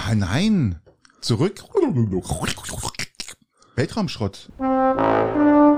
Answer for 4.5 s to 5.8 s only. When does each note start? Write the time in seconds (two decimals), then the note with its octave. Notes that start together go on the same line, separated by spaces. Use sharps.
4.60 C4
4.95 A1
5.34 D4